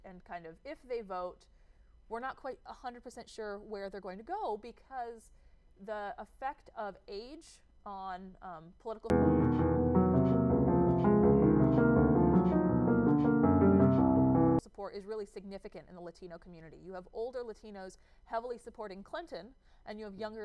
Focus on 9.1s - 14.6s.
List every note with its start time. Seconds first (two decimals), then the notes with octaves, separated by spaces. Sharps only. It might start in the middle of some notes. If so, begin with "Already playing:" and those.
Already playing: E2 C3 G#3
9.22 D#3
9.40 B2
9.59 E2
9.76 E2
9.95 F#3
10.13 C3
10.31 A#3
10.50 C#2
10.68 F3
10.86 C3
11.04 G#3
11.23 C#2
11.42 D#3
11.60 C3
11.78 A#3
11.96 D2
12.15 F3
12.33 F#3
12.52 D#4
12.69 B2
12.87 A#3
13.07 D3
13.24 A#3
13.43 F#2
13.61 G3
13.80 C3
13.98 C2
14.17 C2
14.35 E3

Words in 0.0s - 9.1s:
and kind of if they vote, we're not quite 100% sure where they're going to go because the effect of age on um, political